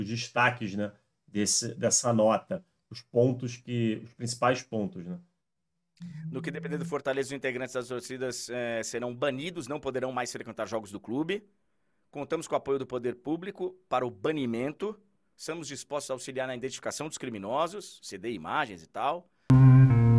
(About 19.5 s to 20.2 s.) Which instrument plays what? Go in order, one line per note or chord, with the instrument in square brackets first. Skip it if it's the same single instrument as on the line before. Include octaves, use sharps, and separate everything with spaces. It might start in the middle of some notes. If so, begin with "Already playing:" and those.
Already playing: [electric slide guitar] C3
A#2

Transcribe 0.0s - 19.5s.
destaques, né, desse, dessa nota, os pontos que, os principais pontos, né? No que depender do Fortaleza, os integrantes das torcidas é, serão banidos, não poderão mais frequentar jogos do clube. Contamos com o apoio do poder público para o banimento Estamos dispostos a auxiliar na identificação dos criminosos, ceder imagens e tal.